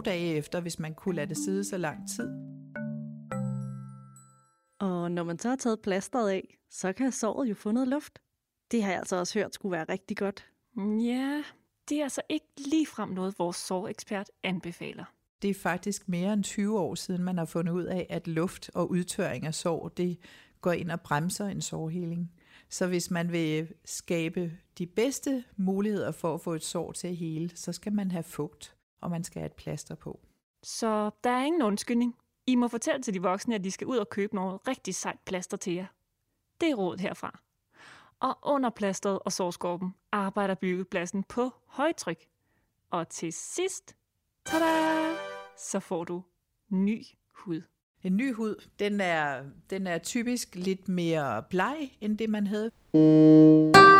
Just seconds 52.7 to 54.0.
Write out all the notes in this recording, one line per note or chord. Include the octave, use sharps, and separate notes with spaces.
D#3
G4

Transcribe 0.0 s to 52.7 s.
dage efter, hvis man kunne lade det sidde så lang tid. Og når man så har taget plasteret af, så kan såret jo få noget luft. Det har jeg altså også hørt skulle være rigtig godt. Ja, det er altså ikke ligefrem noget, vores sårekspert anbefaler. Det er faktisk mere end 20 år siden, man har fundet ud af, at luft og udtørring af sår, det går ind og bremser en sårheling. Så hvis man vil skabe de bedste muligheder for at få et sår til at hele, så skal man have fugt, og man skal have et plaster på. Så der er ingen undskyldning. I må fortælle til de voksne, at de skal ud og købe noget rigtig sejt plaster til jer. Det er råd herfra. Og under plasteret og sårskorpen arbejder byggepladsen på højtryk. Og til sidst, tada, så får du ny hud. En ny hud, den er, den er typisk lidt mere bleg, end det man havde